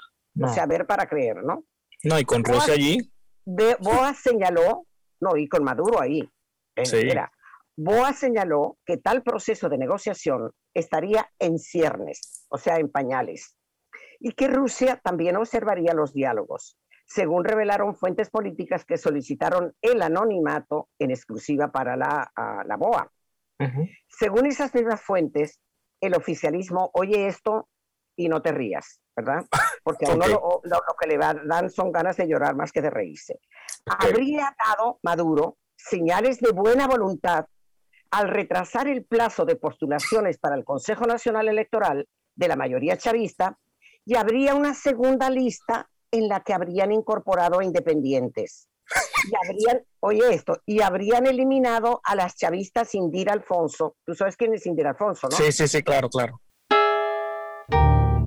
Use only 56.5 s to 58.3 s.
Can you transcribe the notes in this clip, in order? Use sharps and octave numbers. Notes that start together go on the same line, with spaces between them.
G#4 D5 E5
A1 D2 G4 A#4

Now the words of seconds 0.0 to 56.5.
O sea, ver para creer, ¿no? No, y con Rusia allí. Boa señaló, no, y con Maduro ahí. Sí. Boa señaló que tal proceso de negociación estaría en ciernes, o sea, en pañales, y que Rusia también observaría los diálogos según revelaron fuentes políticas que solicitaron el anonimato en exclusiva para la, la BOA. Según esas mismas fuentes, el oficialismo oye esto y no te rías, ¿verdad? Porque a uno lo, que le dan son ganas de llorar más que de reírse. Habría dado Maduro señales de buena voluntad al retrasar el plazo de postulaciones para el Consejo Nacional Electoral de la mayoría chavista y habría una segunda lista en la que habrían incorporado a independientes. Y habrían, oye esto, y habrían eliminado a las chavistas Indira Alfonso. Tú sabes quién es Indira Alfonso, ¿no? Sí, sí, sí, claro, claro.